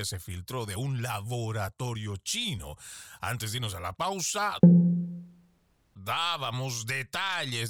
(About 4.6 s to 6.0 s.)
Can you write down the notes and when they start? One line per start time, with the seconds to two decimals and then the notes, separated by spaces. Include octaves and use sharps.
4.63 F3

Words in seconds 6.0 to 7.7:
dábamos detalles